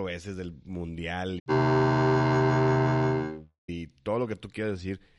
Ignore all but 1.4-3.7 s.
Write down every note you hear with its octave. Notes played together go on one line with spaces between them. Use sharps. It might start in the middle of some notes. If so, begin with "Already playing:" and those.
D#2 C3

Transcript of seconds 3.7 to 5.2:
y todo lo que tú quieras decir,